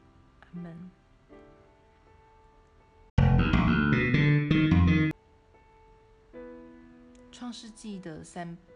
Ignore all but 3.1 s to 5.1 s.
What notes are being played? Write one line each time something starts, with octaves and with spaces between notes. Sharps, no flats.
F1
D#2
A#1
D2
B2
D3
D#3
F2
D#3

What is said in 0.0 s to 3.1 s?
阿门。